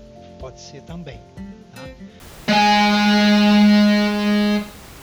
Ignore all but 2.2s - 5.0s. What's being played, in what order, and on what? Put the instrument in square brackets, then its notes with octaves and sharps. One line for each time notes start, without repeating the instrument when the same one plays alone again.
[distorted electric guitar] G#3 G#5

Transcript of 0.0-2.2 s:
pode ser também. Tá?